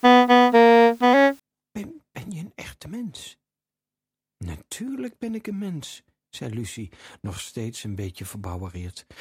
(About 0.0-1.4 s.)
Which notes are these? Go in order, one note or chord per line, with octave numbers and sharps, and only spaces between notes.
B3
B3
A#3
B3
C#4